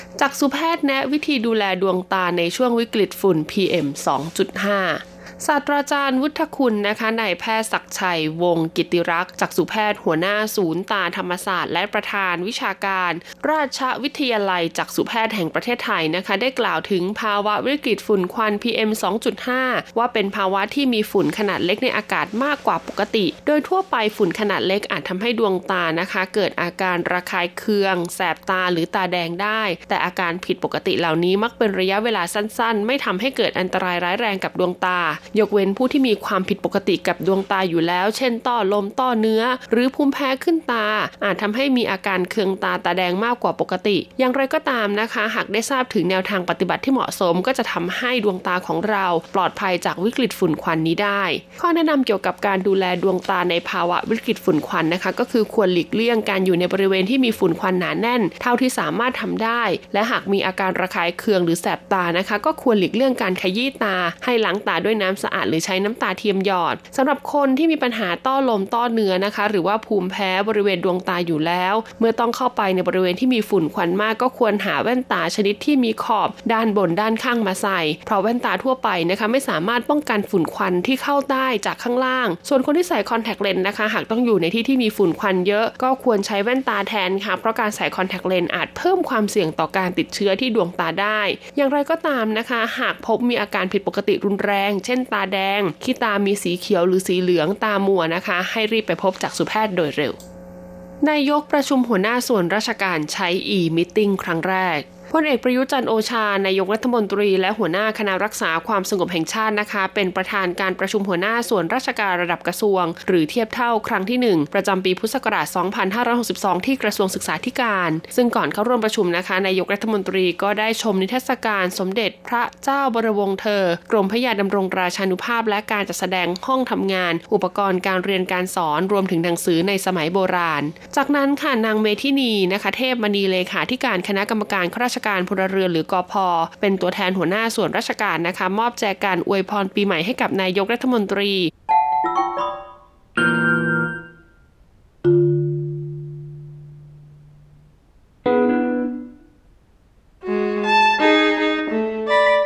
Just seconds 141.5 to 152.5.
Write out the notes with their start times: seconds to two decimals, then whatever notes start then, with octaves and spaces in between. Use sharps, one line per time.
141.69 F5 F#5 A5
141.92 F#5
142.04 F4 E6
142.16 F4 G5 C#6
142.37 D5 B5 C6 D#6
143.17 A#2 E3 A#3 F6 G6
145.04 D3 F4
148.26 B3 D4 E4 G#4
148.49 D4 E4
150.24 G#3 F#4
150.66 A5
151.00 D#4 G#4
151.40 D#4
151.70 A3
152.07 D5 B5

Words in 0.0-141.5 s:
จากสุแพทย์แนะวิธีดูแลดวงตาในช่วงวิกฤตฝุ่น PM 2.5ศาสตราจารย์วุฒคุณนะคะนายแพทย์ศักชัย วงกิติรักษ์จากสุแพทย์หัวหน้าศูนย์ตาธรรมศาสตร์และประธานวิชาการ ราชวิทยาลัยจากสุแพทย์แห่งประเทศไทยนะคะ ได้กล่าวถึงภาวะวิกฤตฝุ่นควัน PM 2.5 ว่าเป็นภาวะที่มีฝุ่นขนาดเล็กในอากาศมากกว่าปกติ โดยทั่วไปฝุ่นขนาดเล็กอาจทำให้ดวงตานะคะ เกิดอาการระคายเคือง แสบตาหรือตาแดงได้ แต่อาการผิดปกติเหล่านี้มักเป็นระยะเวลาสั้น ๆ ไม่ทำให้เกิดอันตรายร้ายแรงกับดวงตา ยกเว้นผู้ที่มีความผิดปกติกับดวงตาอยู่แล้ว เช่นต้อลมต้อเนื้อ หรือภูมิแพ้ขึ้นตาอาจทำให้มีอาการเคืองตาตาแดงมากกว่าปกติ อย่างไรก็ตามนะคะ หากได้ทราบถึงแนวทางปฏิบัติที่เหมาะสม ก็จะทำให้ดวงตาของเราปลอดภัยจากวิกฤตฝุ่นควันนี้ได้ข้อแนะนำเกี่ยวกับการดูแลดวงตาในภาวะวิกฤตฝุ่นควันนะคะ ก็คือควรหลีกเลี่ยงการอยู่ในบริเวณที่มีฝุ่นควันหนาแน่น เท่าที่สามารถทำได้ และหากมีอาการระคายเคืองหรือแสบตานะคะ ก็ควรหลีกเลี่ยงการขยี้ตา ให้ล้างตาด้วยน้ำสะอาดหรือใช้น้ำตาเทียมหยอดสำหรับคนที่มีปัญหาต้อลมต้อเนื้อนะคะ หรือว่าภูมิแพ้บริเวณดวงตาอยู่แล้ว เมื่อต้องเข้าไปในบริเวณที่มีฝุ่นควันมากก็ควรหาแว่นตาชนิดที่มีขอบด้านบนด้านข้างมาใส่ เพราะแว่นตาทั่วไปนะคะไม่สามารถป้องกันฝุ่นควันที่เข้าได้จากข้างล่าง ส่วนคนที่ใส่คอนแทคเลนส์นะคะ หากต้องอยู่ในที่ที่มีฝุ่นควันเยอะ ก็ควรใช้แว่นตาแทนค่ะ เพราะการใส่คอนแทคเลนส์อาจเพิ่มความเสี่ยงต่อการติดเชื้อที่ดวงตาได้อย่างไรก็ตามนะคะ หากพบมีอาการผิดปกติรุนแรง เช่นตาแดง ขี้ตามีสีเขียวหรือสีเหลืองตามัวนะคะ ให้รีบไปพบจักษุแพทย์โดยเร็ว นายกประชุมหัวหน้าส่วนราชการใช้ e-meeting ครั้งแรก พลเอกประยุจันโอชานายกรัฐมนตรี และหัวหน้าคณะรักษาความสงบแห่งชาตินะคะ เป็นประธานการประชุมหัวหน้าส่วนราชการระดับกระทรวง หรือเทียบเท่าครั้งที่ 1 ประจำปีพุทธศักราช 2562 ที่กระทรวงศึกษาธิการ ซึ่งก่อนเข้าร่วมประชุมนะคะนายกรัฐมนตรีก็ได้ชมนิทรรศการสมเด็จพระเจ้าบรวงเธอ กรมพระยาดำรงราชานุภาพ และการจัดแสดงห้องทำงาน อุปกรณ์การเรียนการสอนรวมถึงหนังสือในสมัยโบราณ จากนั้นค่ะนางเมธินีนะคะ เทพมณีเลขาธิการคณะกรรมการข้าราชการพลเรือนหรือกอพอเป็นตัวแทนหัวหน้าส่วนราชการนะคะ มอบแจกันอวยพรปีใหม่ให้กับนายกรัฐมนตรี